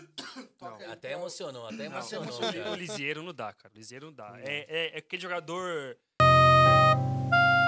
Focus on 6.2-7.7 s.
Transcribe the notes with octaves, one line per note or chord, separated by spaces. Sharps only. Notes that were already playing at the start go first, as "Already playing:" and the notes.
Already playing: F2 C3 A#3 D#5
G#2 G3 C4 G4 C#5
F5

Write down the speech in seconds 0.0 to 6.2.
Não. Até emocionou, até Não, emocionou. o, Lisieiro não dá, cara. O Lisieiro não dá. É, é, é aquele jogador